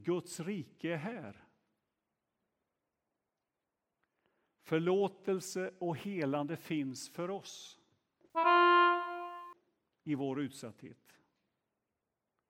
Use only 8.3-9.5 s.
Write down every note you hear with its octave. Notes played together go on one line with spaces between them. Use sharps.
E4
F4